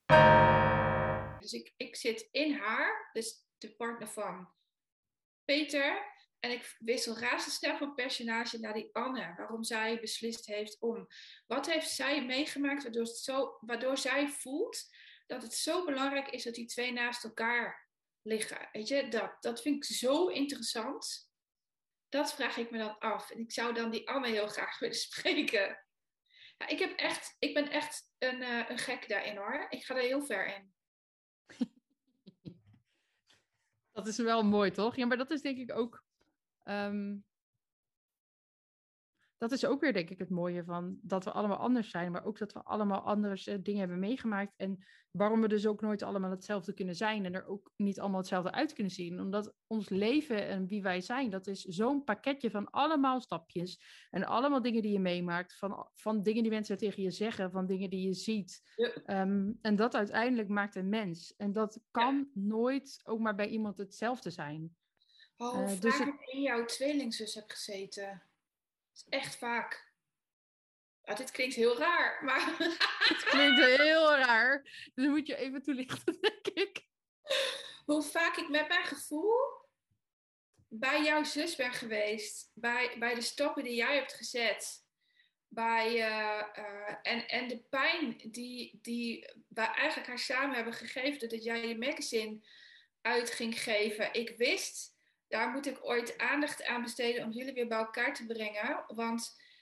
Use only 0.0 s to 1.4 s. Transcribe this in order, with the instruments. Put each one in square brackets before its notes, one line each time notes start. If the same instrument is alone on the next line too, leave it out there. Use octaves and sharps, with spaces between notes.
[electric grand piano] G#1 D2 D#5 A#5 G6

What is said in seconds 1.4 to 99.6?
Dus ik, ik zit in haar, dus de partner van Peter. En ik wissel razendsnel van personage naar die Anne. Waarom zij beslist heeft om. Wat heeft zij meegemaakt waardoor, zo, waardoor zij voelt dat het zo belangrijk is dat die twee naast elkaar liggen. Weet je, dat, dat vind ik zo interessant. Dat vraag ik me dan af. En ik zou dan die Anne heel graag willen spreken. Ja, ik, heb echt, ik ben echt een, uh, een gek daarin hoor. Ik ga er heel ver in. Dat is wel mooi, toch? Ja, maar dat is denk ik ook Um, dat is ook weer, denk ik, het mooie van dat we allemaal anders zijn, maar ook dat we allemaal andere eh, dingen hebben meegemaakt. En waarom we dus ook nooit allemaal hetzelfde kunnen zijn en er ook niet allemaal hetzelfde uit kunnen zien. Omdat ons leven en wie wij zijn, dat is zo'n pakketje van allemaal stapjes en allemaal dingen die je meemaakt, van, van dingen die mensen tegen je zeggen, van dingen die je ziet. Ehm, en dat uiteindelijk maakt een mens. En dat kan nooit ook maar bij iemand hetzelfde zijn. Oh, uh, dus vaak ik in jouw tweelingzus heb gezeten. Is echt vaak. Dit klinkt heel raar, maar... Het klinkt heel raar. Dus moet je even toelichten, denk ik. Hoe vaak ik met mijn gevoel bij jouw zus ben geweest. Bij, bij de stappen die jij hebt gezet. Bij, uh, uh, en, en de pijn die, die wij eigenlijk haar samen hebben gegeven. Dat jij je magazine uit ging geven. Ik wist daar moet ik ooit aandacht aan besteden om jullie weer bij elkaar te brengen. Want